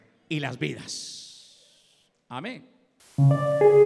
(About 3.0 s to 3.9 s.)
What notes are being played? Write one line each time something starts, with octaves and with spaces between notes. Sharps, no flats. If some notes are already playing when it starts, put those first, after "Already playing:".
C#3
D5
G#4